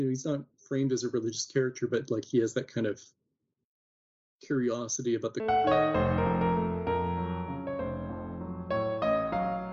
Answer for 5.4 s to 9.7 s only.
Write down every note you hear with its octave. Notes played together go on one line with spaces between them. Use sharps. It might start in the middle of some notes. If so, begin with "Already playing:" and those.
Already playing: A3
F#5
D#3 C#5
D#5
F1 C5
A#4
F2
A#4
A3
F2 A#4
F#3
C#3
C#5
F1 C5
F2
F#3
A2 C#5
A1 D#5
F#3 F5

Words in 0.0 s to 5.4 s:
know he's not framed as a religious character but like he has that kind of curiosity about the